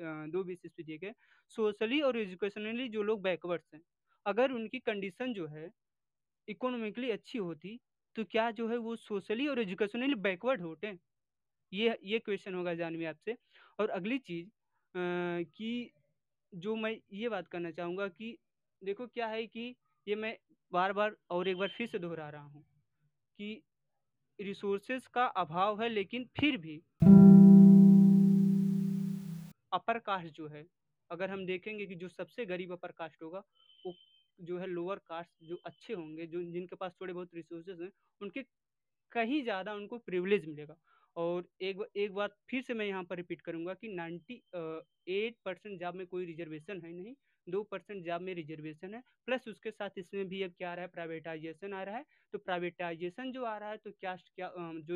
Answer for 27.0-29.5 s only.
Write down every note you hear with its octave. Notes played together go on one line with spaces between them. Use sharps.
E3 G3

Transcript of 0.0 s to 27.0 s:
दो बेसिस पे दिए गए सोशली और एजुकेशनली जो लोग बैकवर्ड्स हैं। अगर उनकी कंडीशन जो है इकोनॉमिकली अच्छी होती तो क्या जो है वो सोशली और एजुकेशनली बैकवर्ड होते? ये ये क्वेश्चन होगा जानवी आपसे। और अगली चीज़ कि जो मैं ये बात करना चाहूँगा कि देखो क्या है कि ये मैं बार बार और एक बार फिर से दोहरा रहा हूँ कि रिसोर्सेज का अभाव है, लेकिन फिर भी